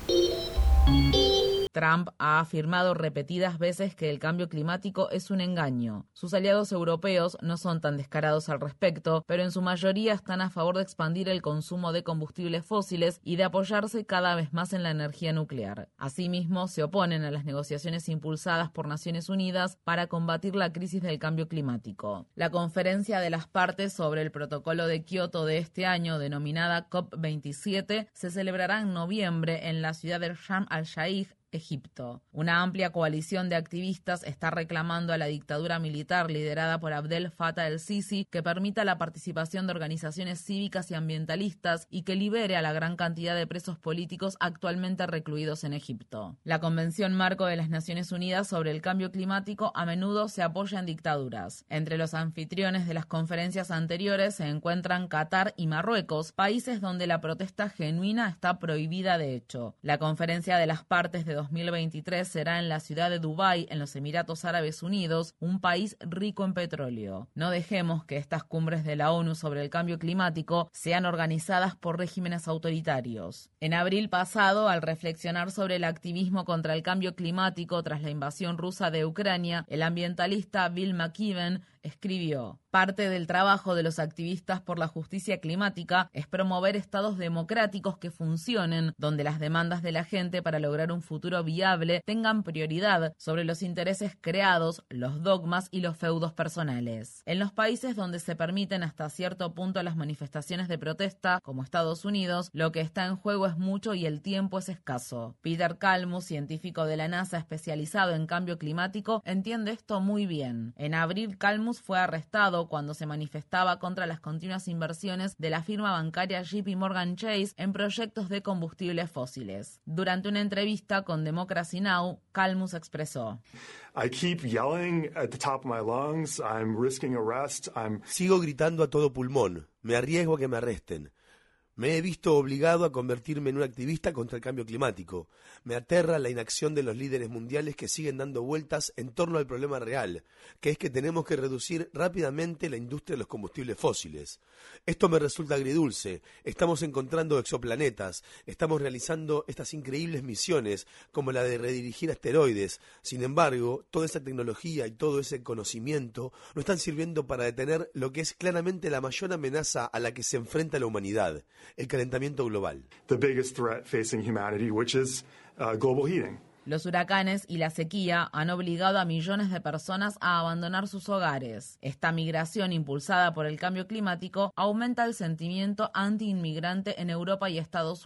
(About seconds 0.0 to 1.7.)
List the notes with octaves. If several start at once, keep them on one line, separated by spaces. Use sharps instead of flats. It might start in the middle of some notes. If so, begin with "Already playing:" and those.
F4 F#4 A#4 C5
E5
G1 C2
C#2 C#3 C#4
G4 A4 B4 C5 G5
G4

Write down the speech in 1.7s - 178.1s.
Trump ha afirmado repetidas veces que el cambio climático es un engaño. Sus aliados europeos no son tan descarados al respecto, pero en su mayoría están a favor de expandir el consumo de combustibles fósiles y de apoyarse cada vez más en la energía nuclear. Asimismo, se oponen a las negociaciones impulsadas por Naciones Unidas para combatir la crisis del cambio climático. La conferencia de las partes sobre el protocolo de Kioto de este año, denominada COP27, se celebrará en noviembre en la ciudad de Sharm al-Sheikh, Egipto. Una amplia coalición de activistas está reclamando a la dictadura militar liderada por Abdel Fattah el-Sisi que permita la participación de organizaciones cívicas y ambientalistas y que libere a la gran cantidad de presos políticos actualmente recluidos en Egipto. La Convención Marco de las Naciones Unidas sobre el Cambio Climático a menudo se apoya en dictaduras. Entre los anfitriones de las conferencias anteriores se encuentran Qatar y Marruecos, países donde la protesta genuina está prohibida de hecho. La conferencia de las partes de 2023 será en la ciudad de Dubái, en los Emiratos Árabes Unidos, un país rico en petróleo. No dejemos que estas cumbres de la ONU sobre el cambio climático sean organizadas por regímenes autoritarios. En abril pasado, al reflexionar sobre el activismo contra el cambio climático tras la invasión rusa de Ucrania, el ambientalista Bill McKibben escribió Parte del trabajo de los activistas por la justicia climática es promover estados democráticos que funcionen, donde las demandas de la gente para lograr un futuro viable tengan prioridad sobre los intereses creados, los dogmas y los feudos personales. En los países donde se permiten hasta cierto punto las manifestaciones de protesta, como Estados Unidos, lo que está en juego es mucho y el tiempo es escaso. Peter Kalmus, científico de la NASA especializado en cambio climático, entiende esto muy bien. En abril, Kalmus fue arrestado cuando se manifestaba contra las continuas inversiones de la firma bancaria JP Morgan Chase en proyectos de combustibles fósiles. Durante una entrevista con Democracy Now, Calmus expresó: Sigo gritando a todo pulmón. Me arriesgo a que me arresten. Me he visto obligado a convertirme en un activista contra el cambio climático. Me aterra la inacción de los líderes mundiales que siguen dando vueltas en torno al problema real, que es que tenemos que reducir rápidamente la industria de los combustibles fósiles. Esto me resulta agridulce. Estamos encontrando exoplanetas, estamos realizando estas increíbles misiones como la de redirigir asteroides. Sin embargo, toda esa tecnología y todo ese conocimiento no están sirviendo para detener lo que es claramente la mayor amenaza a la que se enfrenta la humanidad el calentamiento global. The biggest threat facing humanity, which is uh, global heating. Los huracanes y la sequía han obligado a millones de personas a abandonar sus hogares. Esta migración impulsada por el cambio climático aumenta el sentimiento anti-inmigrante en Europa y Estados